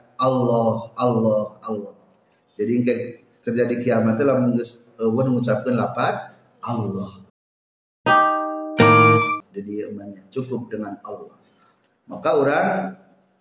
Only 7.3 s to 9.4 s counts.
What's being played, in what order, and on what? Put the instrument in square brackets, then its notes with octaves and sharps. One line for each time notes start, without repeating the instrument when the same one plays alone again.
[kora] D#4 G4
[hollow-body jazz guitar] A2 D#3 A#3 [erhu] D6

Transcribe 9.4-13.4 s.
Jadi cukup dengan Allah. Maka orang